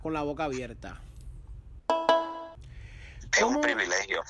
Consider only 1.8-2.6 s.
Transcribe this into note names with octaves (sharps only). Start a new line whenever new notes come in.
E4
E4